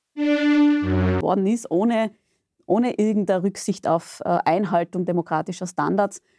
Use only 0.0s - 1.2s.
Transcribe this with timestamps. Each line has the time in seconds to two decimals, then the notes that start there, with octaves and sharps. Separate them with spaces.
0.15 D4
0.81 F#2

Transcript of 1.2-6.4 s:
worden ist, ohne, ohne irgendeine Rücksicht auf äh, Einhaltung demokratischer Standards.